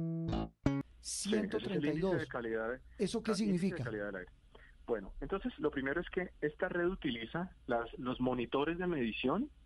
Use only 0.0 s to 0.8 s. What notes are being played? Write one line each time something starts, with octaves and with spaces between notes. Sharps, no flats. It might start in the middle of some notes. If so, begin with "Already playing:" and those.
Already playing: E3
A1 A2
C#3 C#4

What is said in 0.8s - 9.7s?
132. ¿Eso qué significa? Bueno, entonces lo primero es que esta red utiliza las, los monitores de medición